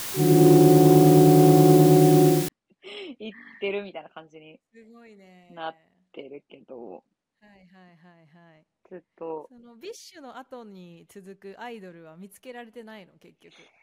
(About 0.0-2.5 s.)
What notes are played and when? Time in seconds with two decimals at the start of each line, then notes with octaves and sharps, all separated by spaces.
0.17 D3 D#3 F3 F#3 F4 F#4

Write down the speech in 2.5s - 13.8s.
行ってるみたいな感じにすごいね。なってるけど、はいはいはいはい。ずっと、その BiSH の後に続くアイドルは見つけられてないの結局。